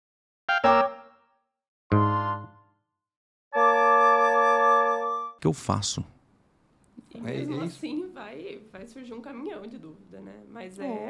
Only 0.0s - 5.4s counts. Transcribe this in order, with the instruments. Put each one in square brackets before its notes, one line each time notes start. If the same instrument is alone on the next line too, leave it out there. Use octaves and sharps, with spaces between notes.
[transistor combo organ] F5 G5
[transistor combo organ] A#3 E6 [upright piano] C#5 G5 D6
[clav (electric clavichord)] G#2 [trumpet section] D4 F4 C6
[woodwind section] A#3 C#5 A5 D6